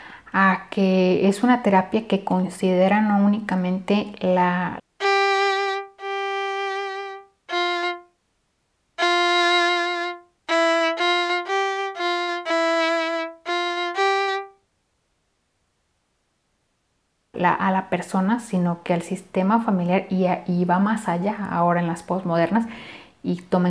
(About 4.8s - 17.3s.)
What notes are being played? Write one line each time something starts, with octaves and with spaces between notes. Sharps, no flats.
G4
G4
F4
F4
E4
F4
G4
F4
E4
F4
G4